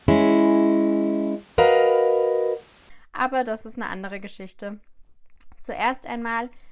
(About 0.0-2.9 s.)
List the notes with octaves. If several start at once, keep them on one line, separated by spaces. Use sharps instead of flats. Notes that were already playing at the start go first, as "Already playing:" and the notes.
G#3 C#4 E4
F#4 A#4 B4 D#5 F5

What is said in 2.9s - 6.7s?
Aber das ist eine andere Geschichte. Zuerst einmal,